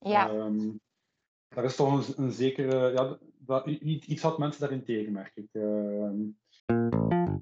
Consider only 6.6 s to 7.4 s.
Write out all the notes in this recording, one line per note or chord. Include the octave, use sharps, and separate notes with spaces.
A#2
A1
F3
G1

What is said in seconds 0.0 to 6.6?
Ja. Um, er is toch een, een zekere... Ja, dat, iets wat mensen daarin tegen, merk ik. Uh,